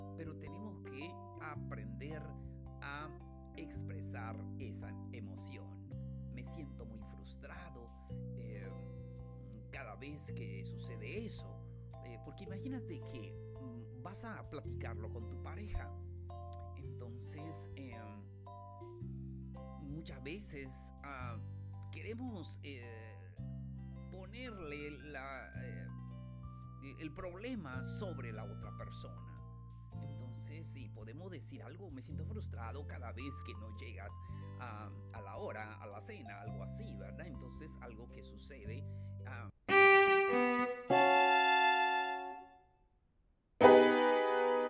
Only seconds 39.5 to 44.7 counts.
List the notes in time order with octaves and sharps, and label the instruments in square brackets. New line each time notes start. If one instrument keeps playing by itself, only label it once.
[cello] G4
B3
[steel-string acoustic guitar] C#4 F#4 [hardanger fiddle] F5 A5
[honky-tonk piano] B3 D#4 G4 G#4 B4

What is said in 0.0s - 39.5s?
Pero tenemos que aprender a expresar esa emoción. Me siento muy frustrado eh, cada vez que sucede eso. porque imagínate que mm, vas a platicarlo con tu pareja. Entonces, muchas veces ah, queremos eh, ponerle eh, el problema sobre la otra persona. Entonces, si podemos decir algo, me siento frustrado cada vez que no llegas a, la hora, a la cena, algo así, ¿verdad? Entonces, algo que sucede